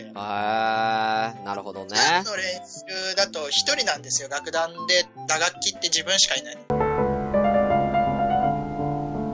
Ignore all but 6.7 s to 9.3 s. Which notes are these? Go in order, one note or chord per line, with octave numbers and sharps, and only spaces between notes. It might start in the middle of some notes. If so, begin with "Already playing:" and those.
Already playing: D2 A3 B4
A4
C#2 B4
G#3 D5
F5
D5
C#2 F5
F5
C#2
F5
F#5
D3 F5
D3
A3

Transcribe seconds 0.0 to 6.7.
へえー、なるほどね。何の練習だと一人なんですよ。楽団で打楽器って自分しかいないので。